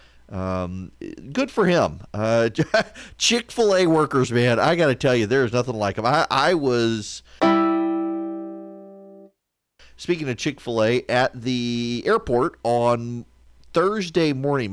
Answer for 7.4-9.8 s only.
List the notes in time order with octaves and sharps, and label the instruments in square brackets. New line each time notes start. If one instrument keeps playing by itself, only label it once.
[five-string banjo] G3 E4